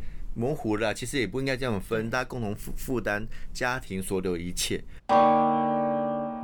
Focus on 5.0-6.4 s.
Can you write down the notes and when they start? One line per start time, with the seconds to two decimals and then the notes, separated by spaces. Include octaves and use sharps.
5.09 D3 A#3 D#4 C#5 G5 B5 C#6